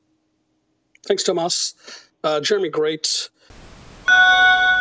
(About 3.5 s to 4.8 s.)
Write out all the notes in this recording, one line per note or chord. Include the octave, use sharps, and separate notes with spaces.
F#5 C#6 F#6